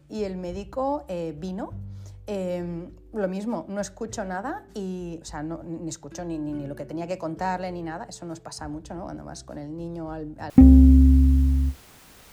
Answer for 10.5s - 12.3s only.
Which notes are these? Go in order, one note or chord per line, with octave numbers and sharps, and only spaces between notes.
C#2 C4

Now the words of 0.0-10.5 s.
el médico eh, vino. Em, lo mismo, no escucho nada y, o sea, no, ni escucho ni, ni, lo que tenía que contarle ni nada. Eso nos pasa mucho, ¿no? Cuando vas con el niño a